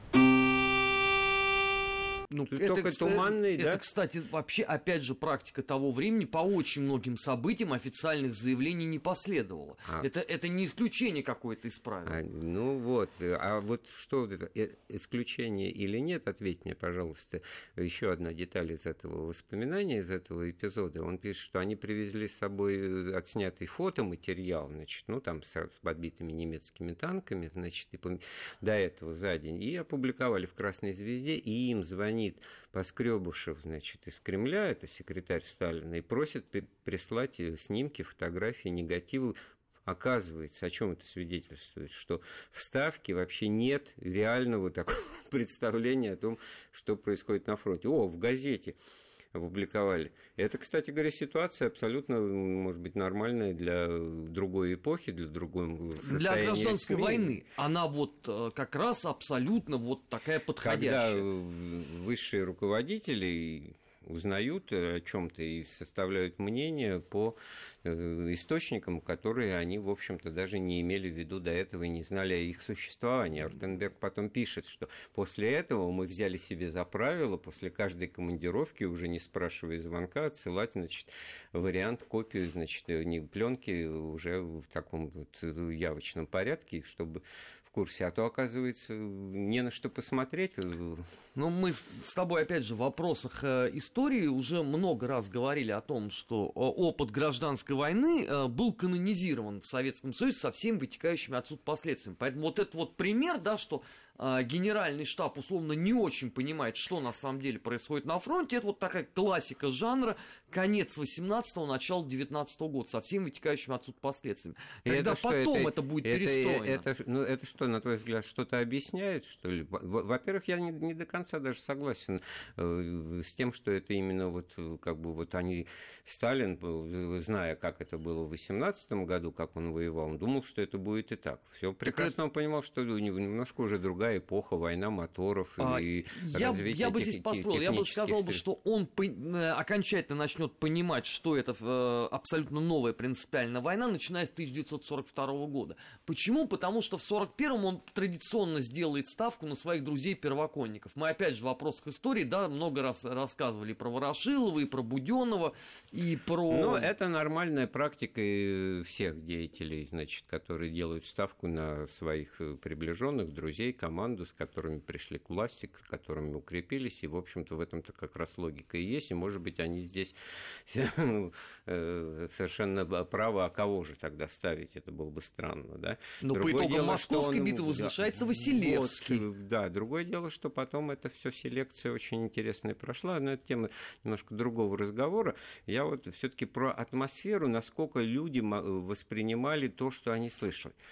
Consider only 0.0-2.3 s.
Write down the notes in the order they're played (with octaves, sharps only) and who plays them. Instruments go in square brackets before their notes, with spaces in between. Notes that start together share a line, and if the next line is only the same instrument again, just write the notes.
[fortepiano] C3 [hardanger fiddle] G4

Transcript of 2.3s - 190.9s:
Ну, это, Только кстати, туманный, это, да? кстати, вообще, опять же, практика того времени по очень многим событиям официальных заявлений не последовало. А. Это, это не исключение какое-то из правил. А, ну вот, а вот что это? Э, исключение или нет, ответь мне, пожалуйста, еще одна деталь из этого воспоминания, из этого эпизода. Он пишет, что они привезли с собой э, отснятый фотоматериал, значит, ну, там с подбитыми немецкими танками, значит, и до этого за день, и опубликовали в «Красной звезде», и им звонит Поскребушев, значит, из Кремля, это секретарь Сталина, и просит прислать э, снимки, фотографии, негативы Оказывается, о чем это свидетельствует? Что в Ставке вообще нет реального такого представления о том, что происходит на фронте. О, в газете опубликовали. Это, кстати говоря, ситуация абсолютно, может быть, нормальная для другой эпохи, для другой Для гражданской СМИ. войны. Она вот э, как раз абсолютно вот такая подходящая. Когда высшие руководители узнают о чем-то и составляют мнение по э, источникам, которые они, в общем-то, даже не имели в виду до этого и не знали о их существовании. Ротенберг потом пишет, что после этого мы взяли себе за правило после каждой командировки, уже не спрашивая звонка, отсылать значит, вариант, копию значит, не пленки уже в таком вот явочном порядке, чтобы в курсе, а то, оказывается, не на что посмотреть. Ну, мы с тобой, опять же, в вопросах э, истории уже много раз говорили о том, что э, опыт гражданской войны э, был канонизирован в Советском Союзе со всеми вытекающими отсюда последствиями. Поэтому вот этот вот пример, да, что генеральный штаб условно не очень понимает, что на самом деле происходит на фронте. Это вот такая классика жанра, конец 18-го, начало 19-го года, со всеми вытекающими отсюда последствиями. Когда это потом это, это будет это, перестроено. Это, ну, это что, на твой взгляд, что-то объясняет, что ли? Во-первых, я не, не до конца даже согласен э, с тем, что это именно вот как бы вот они, Сталин, зная, как это было в 18 году, как он воевал, он думал, что это будет и так. Все прекрасно так, он понимал, что немножко уже другая эпоха, война моторов а, и я, развитие Я бы здесь поспорил, я бы сказал, бы, что он э, окончательно начнет понимать, что это э, абсолютно новая принципиальная война, начиная с 1942 года. Почему? Потому что в 1941 он традиционно сделает ставку на своих друзей-первоконников. Мы опять же в вопросах истории, да, много раз рассказывали про Ворошилова, и про Буденова, и про... Ну, это нормальная практика всех деятелей, значит, которые делают ставку на своих приближенных, друзей, команд команду, с которыми пришли к власти, с которыми укрепились, и, в общем-то, в этом-то как раз логика и есть, и, может быть, они здесь э, совершенно правы, а кого же тогда ставить, это было бы странно, да? Но другое по итогам дело, Московской он, битвы возвышается да, Василевский. Вот, да, другое дело, что потом это все селекция очень интересная прошла, но это тема немножко другого разговора. Я вот все-таки про атмосферу, насколько люди воспринимали то, что они слышали.